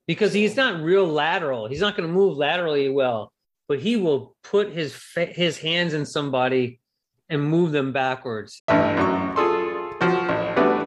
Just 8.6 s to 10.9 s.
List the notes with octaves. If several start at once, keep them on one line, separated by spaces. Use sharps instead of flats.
A1 G2 E3 A3 E5
F#2 F#3 C#6
F4 G#4 A4 C6
F3 F#4 C5
A1
E3 G3 A3 B3 D4 F#4